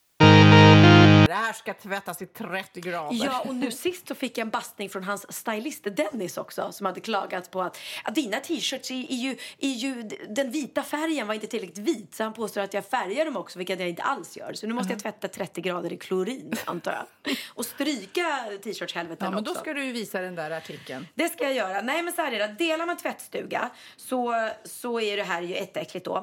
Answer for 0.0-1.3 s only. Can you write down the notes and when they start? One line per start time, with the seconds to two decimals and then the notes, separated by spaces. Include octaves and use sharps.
0.20 G#2 D#3 A#4
0.52 A#4
0.83 F4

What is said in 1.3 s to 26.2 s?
Det här ska tvättas i 30 grader. Ja, och nu sist så fick jag en bastning från hans stylist Dennis också som hade klagat på att, att dina t-shirts är, är, ju, är ju, den vita färgen var inte tillräckligt vit så han påstår att jag färgar dem också vilket jag inte alls gör. Så nu måste jag tvätta 30 grader i klorin antar jag. Och stryka t-shirts-helveten Ja, men då också. ska du ju visa den där artikeln. Det ska jag göra. Nej men så här är det. Delar man tvättstuga så, så är det här ju jätteäckligt då.